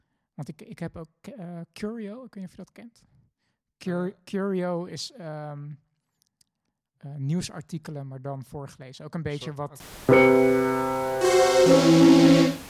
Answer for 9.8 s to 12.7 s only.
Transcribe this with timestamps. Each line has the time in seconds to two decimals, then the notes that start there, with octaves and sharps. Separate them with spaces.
10.09 C3 B4 C#7
11.21 F#4 C5
11.66 E3 C4 C#4